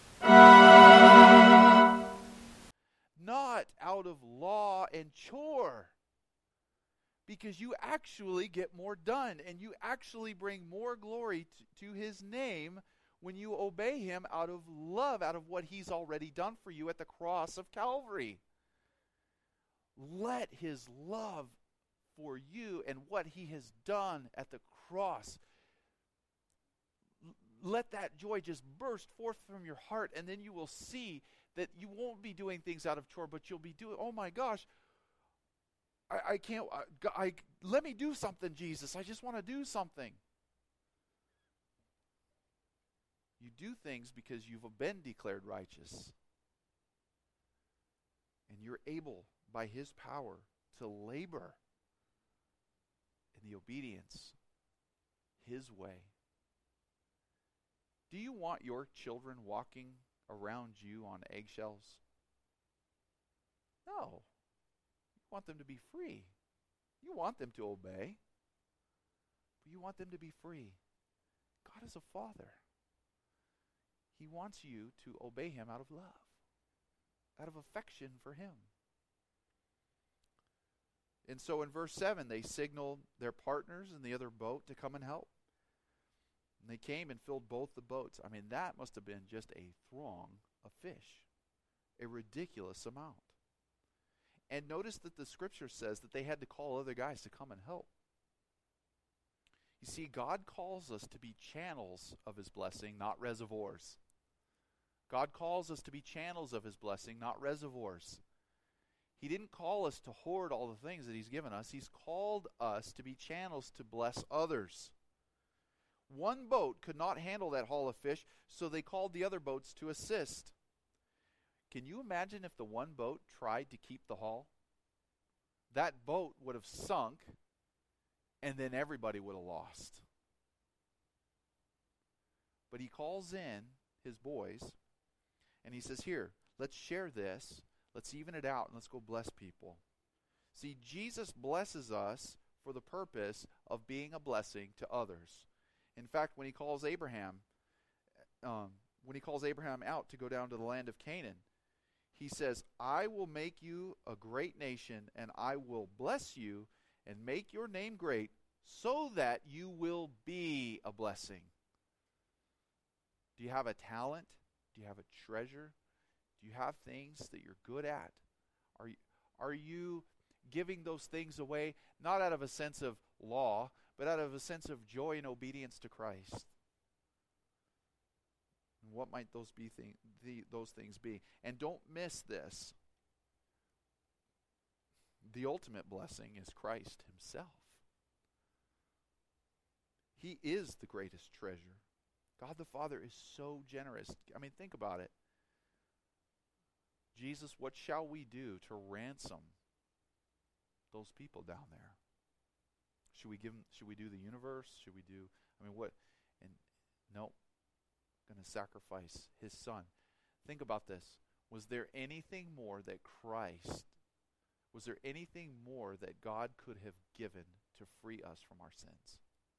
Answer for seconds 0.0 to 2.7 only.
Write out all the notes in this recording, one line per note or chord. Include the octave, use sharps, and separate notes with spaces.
G3 A#3 E5 F#5 B5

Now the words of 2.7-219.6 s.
not out of law and chore. Because you actually get more done and you actually bring more glory to, to his name when you obey him out of love, out of what he's already done for you at the cross of Calvary. Let his love for you and what he has done at the cross let that joy just burst forth from your heart, and then you will see that you won't be doing things out of chore, but you'll be doing, oh my gosh, I, I can't, I, I, let me do something, Jesus. I just want to do something. You do things because you've been declared righteous. And you're able, by His power, to labor in the obedience His way Do you want your children walking around you on eggshells? No. You want them to be free. You want them to obey. But you want them to be free. God is a father. He wants you to obey him out of love, out of affection for him. And so in verse 7, they signal their partners in the other boat to come and help. And they came and filled both the boats. I mean, that must have been just a throng of fish, a ridiculous amount. And notice that the scripture says that they had to call other guys to come and help. You see, God calls us to be channels of His blessing, not reservoirs. God calls us to be channels of His blessing, not reservoirs. He didn't call us to hoard all the things that He's given us, He's called us to be channels to bless others. One boat could not handle that haul of fish, so they called the other boats to assist. Can you imagine if the one boat tried to keep the haul? That boat would have sunk, and then everybody would have lost. But he calls in his boys, and he says, Here, let's share this. Let's even it out, and let's go bless people. See, Jesus blesses us for the purpose of being a blessing to others. In fact, when he calls Abraham, um, when he calls Abraham out to go down to the land of Canaan, he says, I will make you a great nation, and I will bless you and make your name great, so that you will be a blessing. Do you have a talent? Do you have a treasure? Do you have things that you're good at? Are you, are you giving those things away, not out of a sense of law, but out of a sense of joy and obedience to Christ. What might those be the, those things be? And don't miss this. The ultimate blessing is Christ himself. He is the greatest treasure. God the Father is so generous. I mean, think about it. Jesus, what shall we do to ransom those people down there? Should we give him, should we do the universe? Should we do I mean what and no going to sacrifice his son. Think about this. Was there anything more that Christ was there anything more that God could have given to free us from our sins?